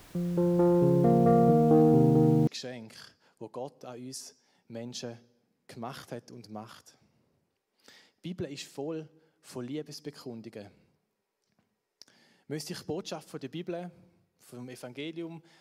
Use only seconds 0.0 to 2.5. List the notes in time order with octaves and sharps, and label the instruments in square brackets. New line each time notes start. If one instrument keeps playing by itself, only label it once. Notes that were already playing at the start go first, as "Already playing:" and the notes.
[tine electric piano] F3
F3
F3
C#3
A#3
A#3
D#3
D#3
C3
D#3